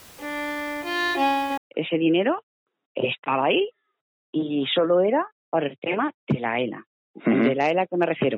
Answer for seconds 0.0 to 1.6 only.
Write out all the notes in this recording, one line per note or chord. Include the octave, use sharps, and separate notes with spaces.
D4
F4
C#4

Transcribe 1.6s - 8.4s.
Ese dinero estaba ahí y solo era para el tema de la ELA. ¿De la ELA a qué me refiero?